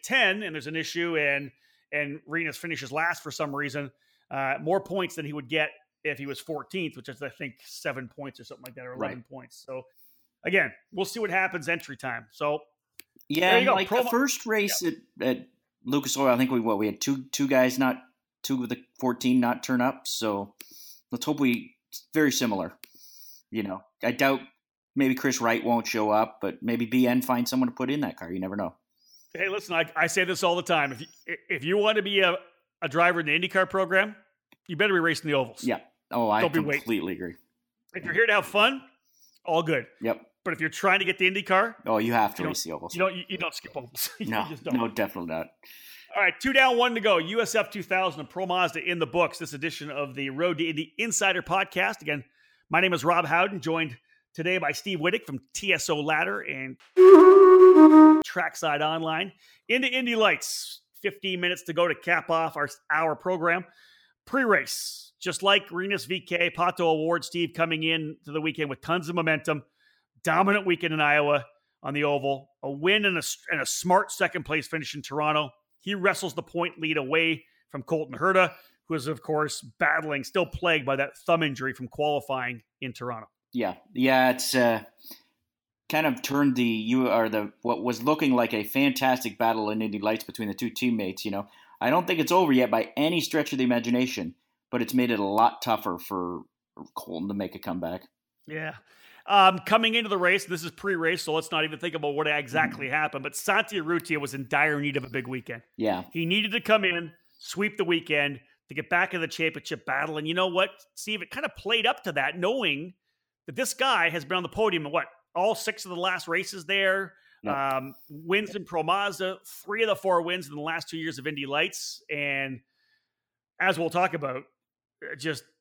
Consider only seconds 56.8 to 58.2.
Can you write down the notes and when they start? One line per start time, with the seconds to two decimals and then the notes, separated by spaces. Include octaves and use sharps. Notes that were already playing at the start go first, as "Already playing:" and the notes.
56.97 F#4
57.08 G4
57.15 D#4
57.20 F#4
57.32 G4
57.43 F#4
57.59 F#4
57.75 D#4
57.90 D#4